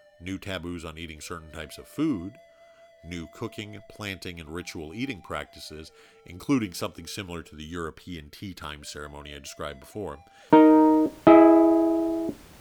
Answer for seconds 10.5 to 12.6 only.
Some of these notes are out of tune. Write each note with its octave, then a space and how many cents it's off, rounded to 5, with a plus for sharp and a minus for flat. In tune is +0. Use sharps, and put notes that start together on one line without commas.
D#4 +0 A#4 +0
E4 +0 G#4 +0 D#5 +30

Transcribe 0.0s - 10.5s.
new taboos on eating certain types of food, new cooking, planting, and ritual eating practices, including something similar to the European tea time ceremony I described before,